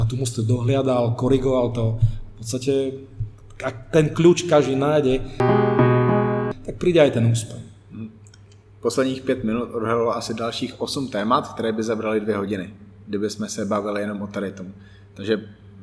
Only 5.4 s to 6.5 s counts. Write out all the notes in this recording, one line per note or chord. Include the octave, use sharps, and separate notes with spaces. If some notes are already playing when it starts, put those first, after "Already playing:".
Already playing: B2 G4
G#3
B2
G#3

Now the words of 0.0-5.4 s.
tú mustru dohliadal, korigoval to. V podstate, ak ten kľúč každý nájde,